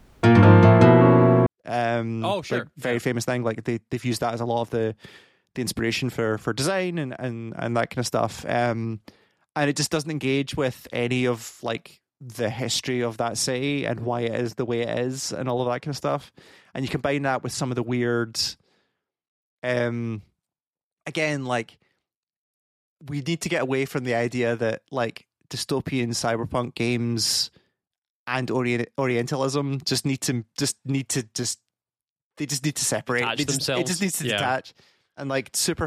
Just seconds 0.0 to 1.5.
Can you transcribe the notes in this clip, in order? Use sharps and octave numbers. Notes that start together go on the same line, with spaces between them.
A#2 A#3
G2
G#2 F3
A2 E4
B2 E4
C#4
E4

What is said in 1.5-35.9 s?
um, oh, sure. Like, very famous thing. Like they they've used that as a lot of the the inspiration for for design and and and that kind of stuff. Um, and it just doesn't engage with any of like the history of that city and why it is the way it is and all of that kind of stuff. And you combine that with some of the weird um, again, like we need to get away from the idea that like dystopian cyberpunk games and orient- Orientalism just need to just need to just they just need to separate. Detach They just, themselves. it just needs to Yeah. detach. And like super